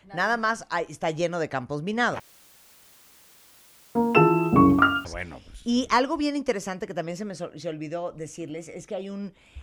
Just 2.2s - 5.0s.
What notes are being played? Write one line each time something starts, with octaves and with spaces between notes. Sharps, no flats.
A#3
E3 F4 G#4 A5 E6 E7
C2 F#2 C#3 C#6
D6 F6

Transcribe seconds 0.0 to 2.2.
Nada más hay- está lleno de campos minados.